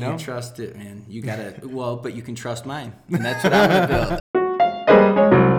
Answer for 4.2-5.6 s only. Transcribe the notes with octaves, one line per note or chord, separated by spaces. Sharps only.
F#4
F5
G3 A#3 G#4 B4 C5 D#5
G#3 C#5
C2 F#3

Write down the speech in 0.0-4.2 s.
can't know. trust it, man. You gotta. well, but you can trust mine, and that's what I'm gonna build.